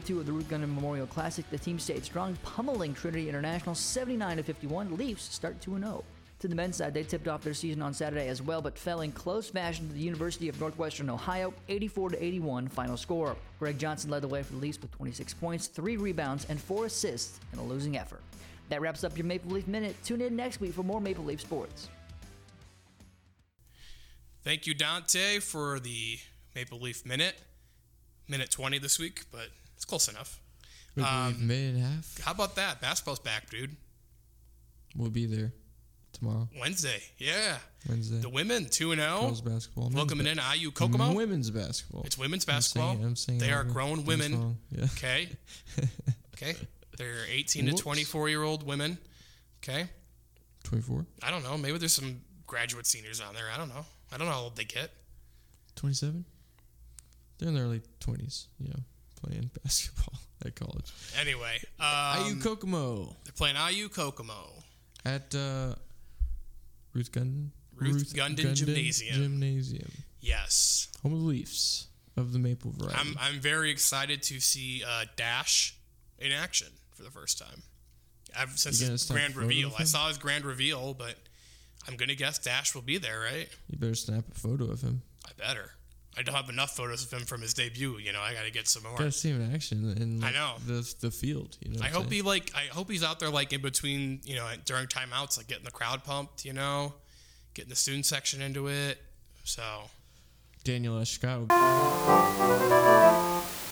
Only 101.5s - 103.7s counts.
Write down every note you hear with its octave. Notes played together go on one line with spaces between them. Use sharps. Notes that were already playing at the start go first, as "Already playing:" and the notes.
Already playing: F4
C3
D3
F3
G2 G4
G2
B2 G4
B4
B2
C5
E4 D5
A3 D5
F3 E5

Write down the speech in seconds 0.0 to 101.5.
two of the Ruth Gunden Memorial Classic, the team stayed strong, pummeling Trinity International 79 to 51. Leafs start 2 0. To the men's side, they tipped off their season on Saturday as well, but fell in close fashion to the University of Northwestern Ohio, 84 to 81 final score. Greg Johnson led the way for the Leafs with 26 points, 3 rebounds, and 4 assists in a losing effort. That wraps up your Maple Leaf Minute. Tune in next week for more Maple Leaf sports. Thank you, Dante, for the Maple Leaf Minute. Minute 20 this week, but it's close enough. We Um, minute and a half. How about that? Basketball's back, dude. We'll be there tomorrow, Wednesday. Yeah. Wednesday. The women, 2 and 0. Girls basketball. Welcoming in IU Kokomo. Women's basketball. It's women's I'm basketball. I'm saying they are grown women. Yeah. Okay. Okay. They're 18 to 24 year old women. Okay. 24, I don't know. Maybe there's some graduate seniors on there. I don't know. I don't know how old they get. 27. They're in their early 20s. You know, playing basketball at college. Anyway, um, IU Kokomo they're playing IU Kokomo. at uh, Ruth Gunden. Ruth Gunden Gymnasium. Gymnasium. Yes. Home of the Leafs of the Maple variety. I'm, I'm very excited to see uh, Dash in action for the first time. I've, since his grand reveal. I saw his grand reveal, but I'm going to guess Dash will be there, right? you better snap a photo of him. I better. I don't have enough photos of him from his debut. You know, I got to get some more. Gotta see him in action in I know. the the field. You know, I hope saying? he like. I hope he's out there like in between. You know, during timeouts, like getting the crowd pumped. You know, getting the student section into it. So Daniel S. Scott would